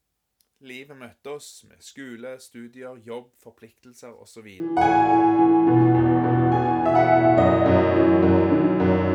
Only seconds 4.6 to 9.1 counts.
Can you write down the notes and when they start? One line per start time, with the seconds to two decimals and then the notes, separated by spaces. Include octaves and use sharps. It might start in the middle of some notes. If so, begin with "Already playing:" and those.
Already playing: E3
4.77 F#5
4.81 A2 G#5
5.10 A2
5.38 E3
5.67 B2
5.95 E2
6.24 B2
6.52 E3 G#5
6.81 E3 E5
6.95 F#5
7.10 A2
7.37 F#2 D#5
7.66 F#2
7.95 E3
8.23 F#2
8.51 D#3
8.80 F#2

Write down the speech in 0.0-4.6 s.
Livet møtte oss med skole, studier, jobb, forpliktelser osv.